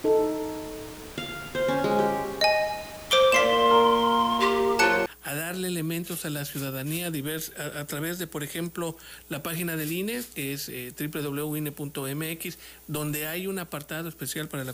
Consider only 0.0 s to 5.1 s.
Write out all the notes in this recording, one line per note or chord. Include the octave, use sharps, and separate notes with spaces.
D#4 A4
F5
C5
C#4
G#3
G4
D#5 G#5
C5 D6 D7 G7
A#2 F4 C6 B6 C7 E7
A#4
G4
F#3 F4 C5 A5 F#6 C#7